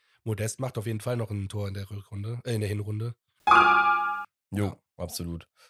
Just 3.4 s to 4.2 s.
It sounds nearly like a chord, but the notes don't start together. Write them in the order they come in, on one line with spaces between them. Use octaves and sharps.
G#5 D6 F6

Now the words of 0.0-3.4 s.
Modest macht auf jeden Fall noch ein Tor in der Rückrunde, äh, in der Hinrunde.